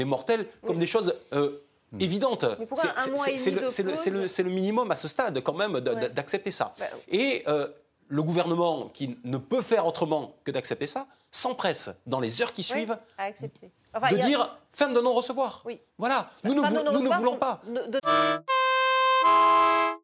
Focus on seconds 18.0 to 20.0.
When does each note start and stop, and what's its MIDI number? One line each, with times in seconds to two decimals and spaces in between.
18.06 18.33 51
18.06 18.33 64
18.06 18.33 74
18.49 19.24 72
19.24 19.89 64
19.24 19.89 68
19.24 19.89 84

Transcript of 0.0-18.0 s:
mortels comme des choses euh, évidentes. Mais pourquoi C'est- le- le- minimum à ce stade quand même Ouais. d'accepter ça. Bah, Et euh, le gouvernement, qui ne peut faire autrement que d'accepter ça, s'empresse dans les heures qui Oui, suivent à accepter. Enfin, de a- dire fin de non-recevoir. Oui. Voilà, nous, ne, Enfin, vou- non, non, nous ne recevoir, voulons pas. De,